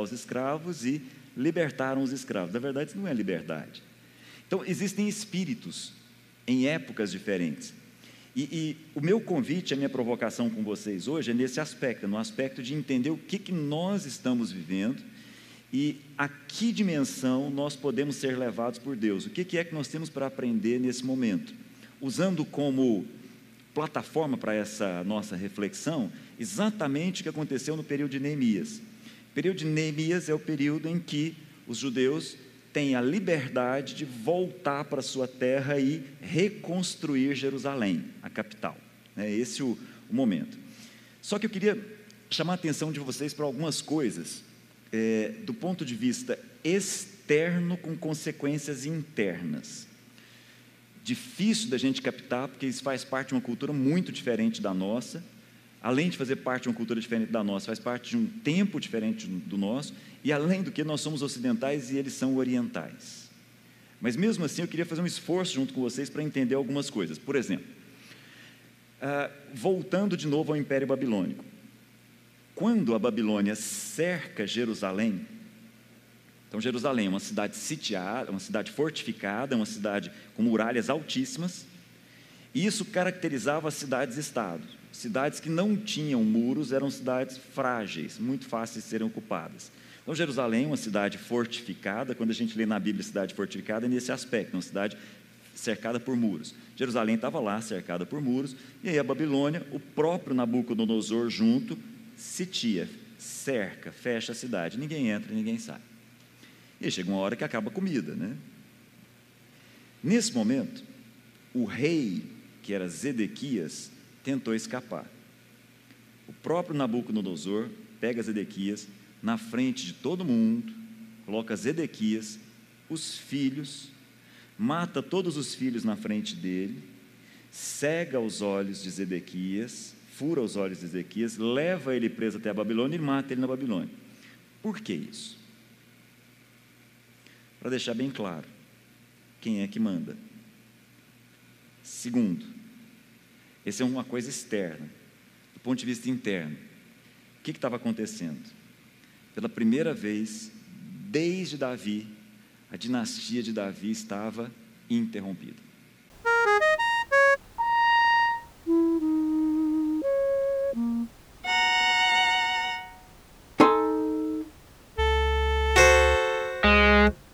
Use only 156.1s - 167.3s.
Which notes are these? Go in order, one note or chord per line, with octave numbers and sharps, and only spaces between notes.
A#4
G#4
D#5
A#5
C#5
A#5
E4
D#4
C#5
A#3
F#5 A#5
D#4 A4 G#5 C6
C#2 A4
F#4 C5
C#2 G#3